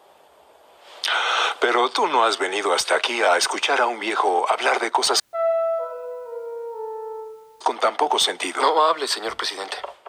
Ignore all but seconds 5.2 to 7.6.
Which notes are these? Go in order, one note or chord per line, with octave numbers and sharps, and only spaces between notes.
E5
B4
A#4
A4